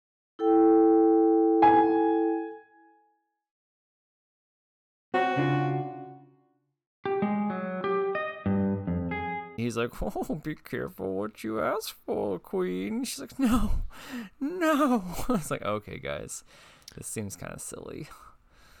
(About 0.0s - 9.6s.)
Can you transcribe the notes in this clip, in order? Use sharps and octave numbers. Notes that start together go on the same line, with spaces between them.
E4 A4 G5
G#5
C4 F#4
C#3 D4 F4
G4
G#3
F#3
G4
D#5
G2
F2
G#4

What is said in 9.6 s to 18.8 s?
He's like, "Oh, be careful what you ask for, Queen." She's like, "No, no." I was like, "Okay, guys, this seems kind of silly."